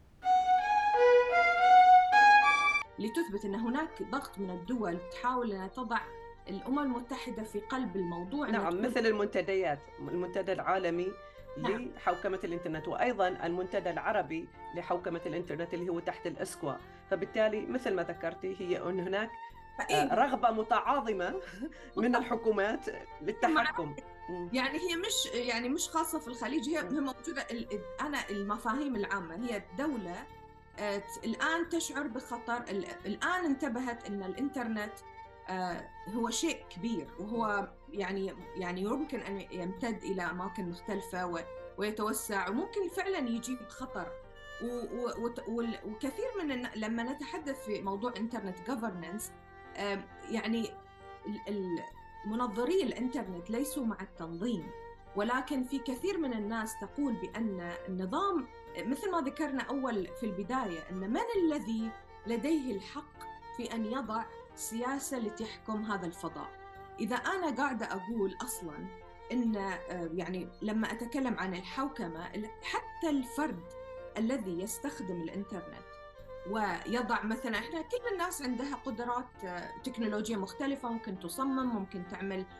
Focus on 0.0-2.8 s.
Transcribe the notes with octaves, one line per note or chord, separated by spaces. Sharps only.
F#5
G#5
B4
F5
F#5
G#5
D6